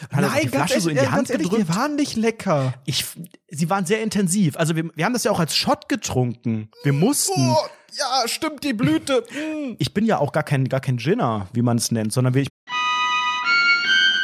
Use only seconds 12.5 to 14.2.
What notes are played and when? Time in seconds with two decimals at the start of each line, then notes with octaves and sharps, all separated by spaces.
12.69 B5 D#6
13.44 F6 C#7
13.86 F#6 G6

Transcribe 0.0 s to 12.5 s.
Und Nein, hat die Flasche so in die Hand ehrlich, gedrückt. Die waren nicht lecker. Ich, sie waren sehr intensiv. Also wir, wir haben das ja auch als Shot getrunken. Wir mussten. Oh ja, stimmt, die Blüte. Mm. Ich bin ja auch gar kein, gar kein Ginner, wie man es nennt, sondern ich